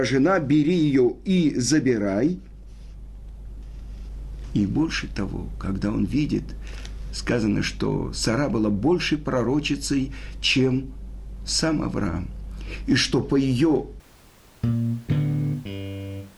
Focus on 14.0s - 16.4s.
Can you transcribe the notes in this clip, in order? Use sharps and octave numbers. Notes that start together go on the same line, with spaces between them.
A#2
D2 A2 D3 B3
G2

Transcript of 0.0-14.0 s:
жена, бери ее и забирай. И больше того, когда он видит, сказано, что Сара была больше пророчицей, чем сам Авраам. И что по ее